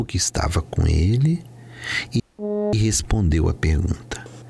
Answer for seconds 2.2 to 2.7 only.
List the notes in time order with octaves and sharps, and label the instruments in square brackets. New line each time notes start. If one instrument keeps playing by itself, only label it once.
[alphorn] G#3